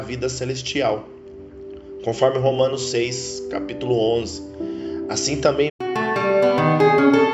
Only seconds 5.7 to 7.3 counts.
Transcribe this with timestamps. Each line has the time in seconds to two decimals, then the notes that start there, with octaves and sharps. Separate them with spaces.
5.80 F#4
5.96 A3
6.16 G3
6.42 B3
6.58 D#3
6.80 G#4
6.98 C#4
7.13 A4